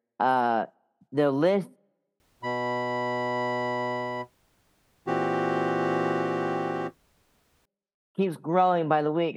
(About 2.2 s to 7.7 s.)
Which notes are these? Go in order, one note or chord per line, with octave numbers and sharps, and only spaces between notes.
B2 B5
A#2 E3 C4 F#4 G4